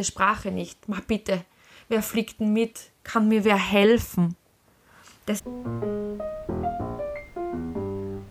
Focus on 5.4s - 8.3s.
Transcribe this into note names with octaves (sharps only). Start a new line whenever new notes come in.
B3
A#2
G#3
D#5
E1
F5
A#1
D5
C7
F4
E2
G2